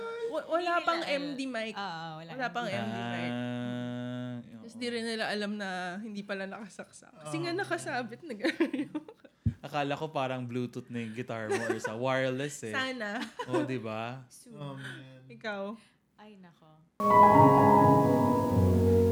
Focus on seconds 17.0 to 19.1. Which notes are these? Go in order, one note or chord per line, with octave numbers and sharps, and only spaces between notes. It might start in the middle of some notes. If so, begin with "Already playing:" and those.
Already playing: G#3 C#6
G#3 B5
G#5
C#3 A#5
G#3 G#5
A#5
C#3 G#5
B3
B3
F#2
A#3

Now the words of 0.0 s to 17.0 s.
Wa- Wala pang MD mic. Ah, wala. Wala pang MD mic. Ah, di rin nila alam na hindi pala nakasaksak. Kasi nga nakasabit na gano'n. Akala ko parang Bluetooth na yung guitar mo or sa wireless eh. Sana. Oh, di ba? Oh, man. Ikaw. Ay, nako.